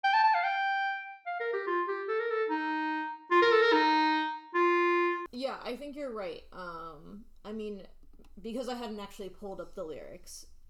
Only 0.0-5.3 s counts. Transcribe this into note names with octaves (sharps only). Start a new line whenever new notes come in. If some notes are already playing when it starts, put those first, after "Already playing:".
G5
A5
A5
F5
G5
F5
A#4
G4
F4
G4
A4
A#4
A4
D#4
F4
A#4
A4
A#4
D#4
F4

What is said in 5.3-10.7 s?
Yeah, I think you're right. Um, I mean, because I hadn't actually pulled up the lyrics,